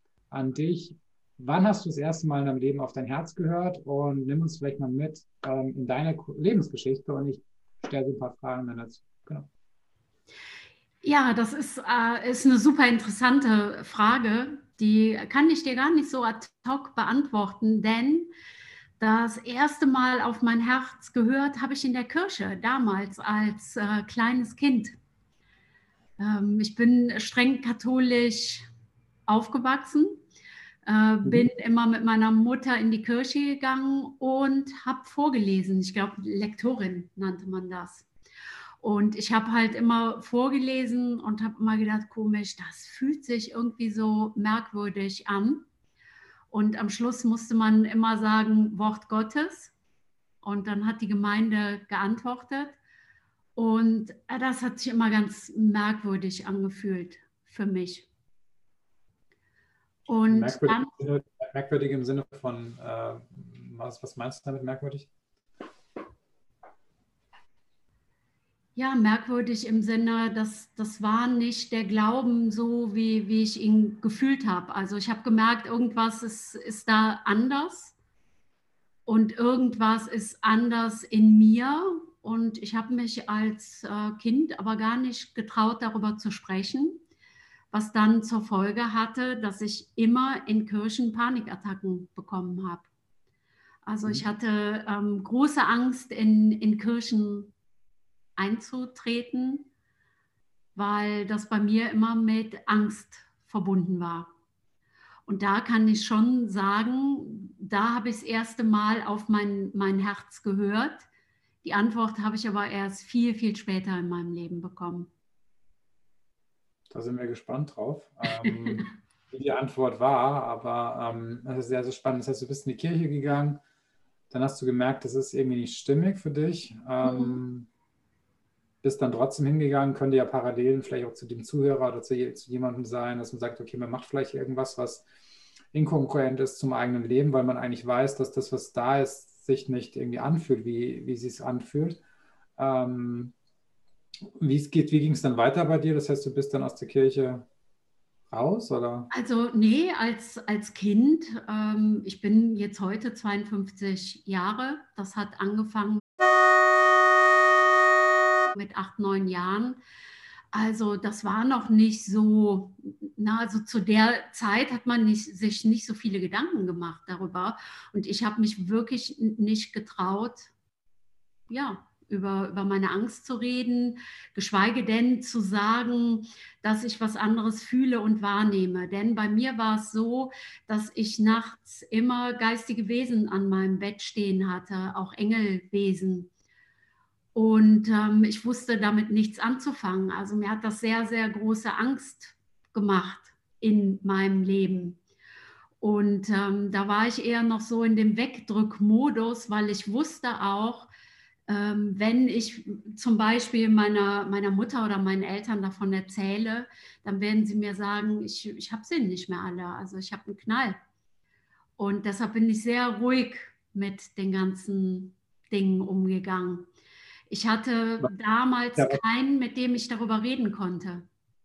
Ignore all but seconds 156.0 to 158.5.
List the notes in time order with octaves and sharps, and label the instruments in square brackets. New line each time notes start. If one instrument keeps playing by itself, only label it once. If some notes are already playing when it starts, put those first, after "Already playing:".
[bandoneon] F#4 D#5